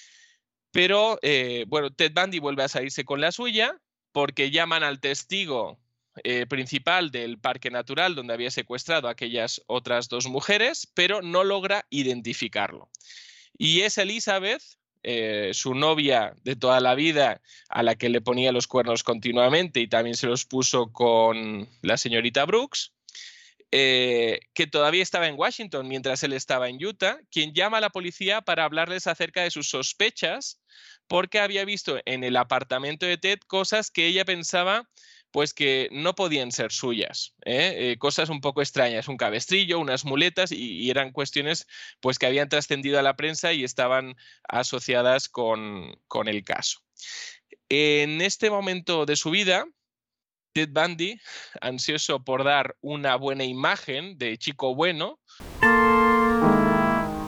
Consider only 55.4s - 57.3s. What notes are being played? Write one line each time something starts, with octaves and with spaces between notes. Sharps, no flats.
A#3 A4 A5 C6
D#3 G#3 E4